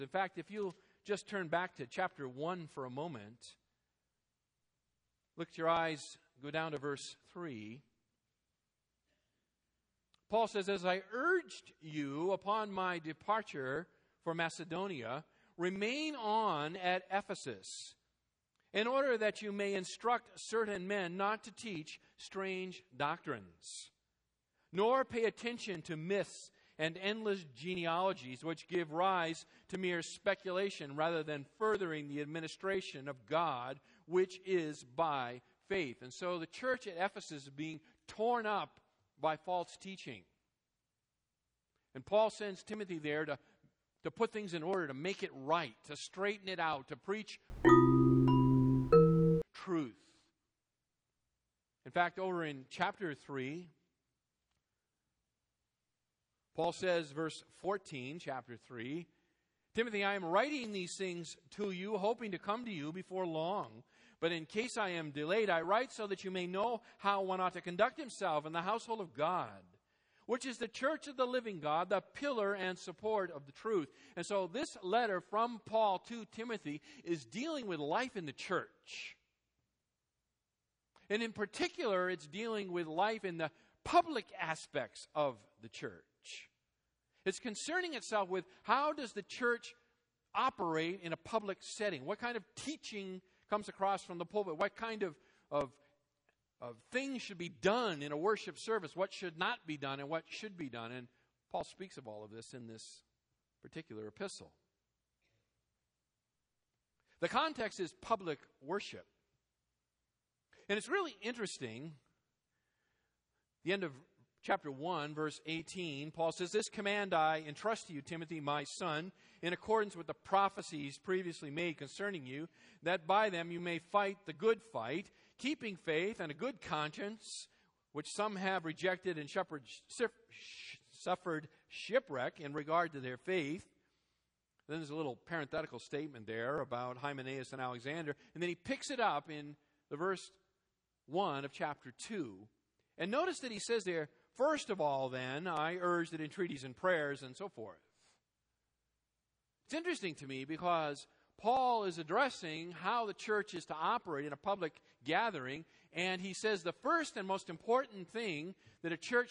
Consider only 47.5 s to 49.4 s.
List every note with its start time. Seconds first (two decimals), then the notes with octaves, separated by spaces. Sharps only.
47.65 C3 E4 F4 D#6
48.28 B5
48.92 E3 A#4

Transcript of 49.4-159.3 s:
truth. In fact, over in chapter 3, Paul says, verse 14, chapter 3 Timothy, I am writing these things to you, hoping to come to you before long. But in case I am delayed, I write so that you may know how one ought to conduct himself in the household of God, which is the church of the living God, the pillar and support of the truth. And so this letter from Paul to Timothy is dealing with life in the church. And in particular, it's dealing with life in the public aspects of the church. It's concerning itself with how does the church operate in a public setting? What kind of teaching comes across from the pulpit? What kind of, of, of things should be done in a worship service? What should not be done and what should be done? And Paul speaks of all of this in this particular epistle. The context is public worship. And it's really interesting. The end of chapter 1, verse 18, Paul says, This command I entrust to you, Timothy, my son, in accordance with the prophecies previously made concerning you, that by them you may fight the good fight, keeping faith and a good conscience, which some have rejected and suffered shipwreck in regard to their faith. Then there's a little parenthetical statement there about Hymenaeus and Alexander, and then he picks it up in the verse 1 of chapter 2. And notice that he says there, First of all, then, I urge that entreaties and prayers and so forth. It's interesting to me because Paul is addressing how the church is to operate in a public gathering, and he says the first and most important thing that a church